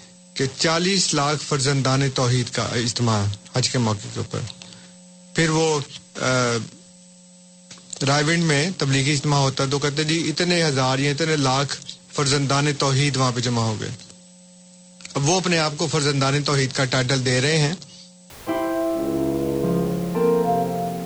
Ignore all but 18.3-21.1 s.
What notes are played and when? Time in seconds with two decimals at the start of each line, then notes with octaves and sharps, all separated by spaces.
18.47 E4 G4 C5
18.94 C#2
19.63 F3
20.14 A#3 C4 A4 A#4
20.45 C3 F5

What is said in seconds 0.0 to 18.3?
کہ چالیس لاکھ فرزندان توحید کا اجتماع حج کے موقع کے اوپر۔ پھر وہ رائے ونڈ میں تبلیغی اجتماع ہوتا تو کہتے جی اتنے ہزار یا اتنے لاکھ فرزندان توحید وہاں پہ جمع ہو گئے۔ اب وہ اپنے آپ کو فرزندان توحید کا ٹائٹل دے رہے ہیں۔